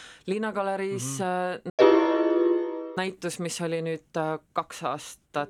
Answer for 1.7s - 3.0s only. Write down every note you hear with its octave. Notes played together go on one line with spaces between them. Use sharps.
E4 F4 G4 G#4 B4 D#5